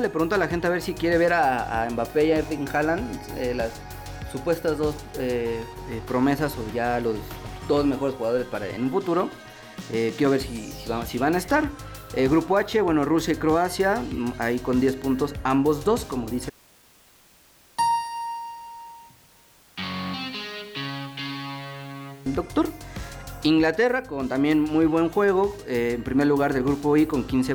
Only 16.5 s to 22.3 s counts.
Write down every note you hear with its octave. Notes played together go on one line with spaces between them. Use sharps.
A#5
F#2 C#3
C4
G#3
C#3
C#3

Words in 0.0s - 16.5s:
Le pregunto a la gente a ver si quiere ver a, a Mbappé y a Erling Haaland, eh, las supuestas dos eh, eh, promesas o ya los dos mejores jugadores para en un futuro. Quiero ver si, si, van, si van a estar. Grupo H, bueno, Rusia y Croacia, mm, ahí con 10 puntos, ambos dos, como dice